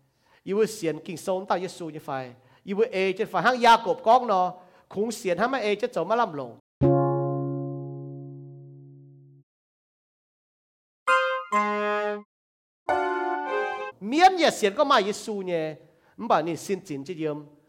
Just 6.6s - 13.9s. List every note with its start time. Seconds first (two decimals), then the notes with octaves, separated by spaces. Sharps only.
6.81 C#3 C#4 F4
11.07 C5 C6 D#6 F6
11.52 G#3 C6
12.89 D4 F4 F#4 D5 F#5
13.46 G#4 C5 G5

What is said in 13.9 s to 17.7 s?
Miễn nhà xiên có mà Giêsu nhé mà bảo nên xin chín chứ yếm